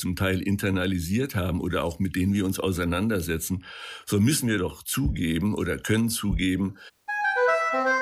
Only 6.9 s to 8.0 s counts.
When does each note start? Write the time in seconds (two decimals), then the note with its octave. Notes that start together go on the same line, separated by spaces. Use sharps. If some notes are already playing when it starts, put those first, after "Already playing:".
7.08 G#5
7.24 G5
7.36 B4
7.48 E5
7.73 C4
7.86 C5